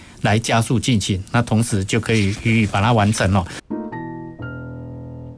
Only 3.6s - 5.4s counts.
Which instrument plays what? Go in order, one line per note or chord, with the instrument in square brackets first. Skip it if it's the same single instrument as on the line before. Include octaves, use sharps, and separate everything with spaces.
[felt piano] A3 A#3 D#4 F4
B2 E3 A5 A#6
E1 F6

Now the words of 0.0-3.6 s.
来加速进行，那同时就可以予以把它完成了。